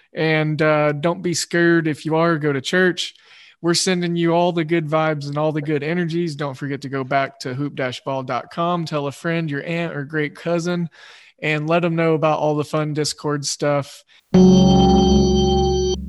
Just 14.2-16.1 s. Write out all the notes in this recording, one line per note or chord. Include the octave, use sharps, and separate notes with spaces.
C#2 F#3 F#4 G5